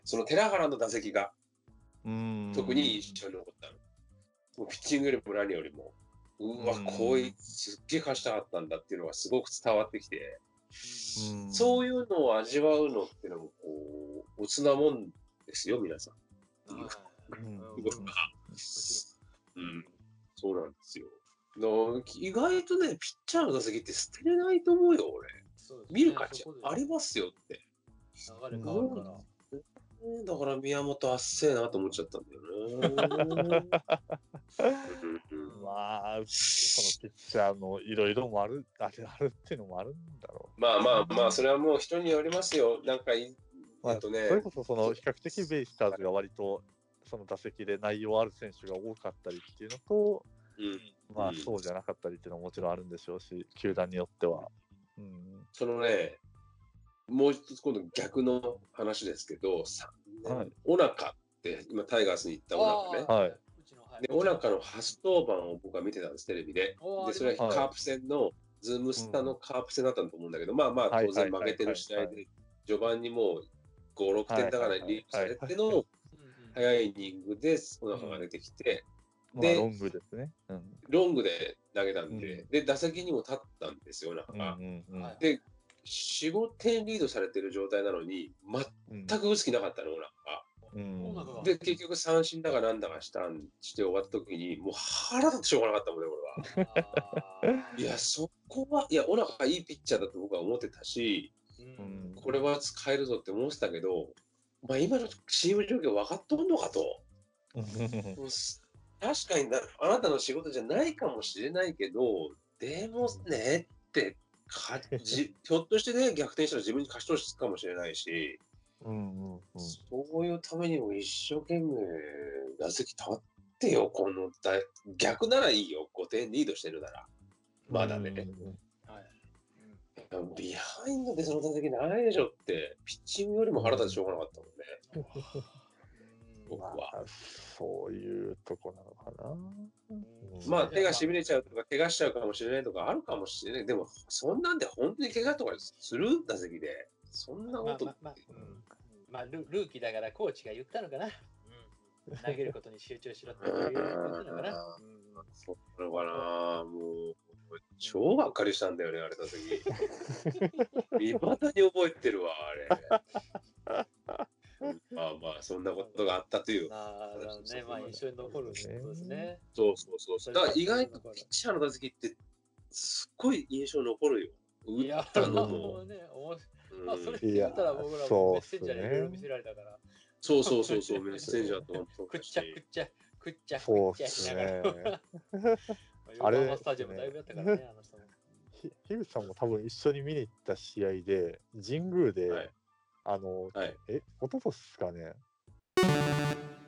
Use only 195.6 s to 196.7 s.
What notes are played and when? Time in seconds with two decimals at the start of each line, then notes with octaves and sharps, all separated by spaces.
195.77 F#4
195.83 F#3
195.89 D3